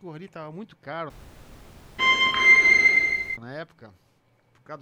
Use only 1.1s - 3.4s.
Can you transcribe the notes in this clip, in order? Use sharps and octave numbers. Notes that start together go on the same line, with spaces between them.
C6
C7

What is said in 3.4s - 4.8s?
na época, por causa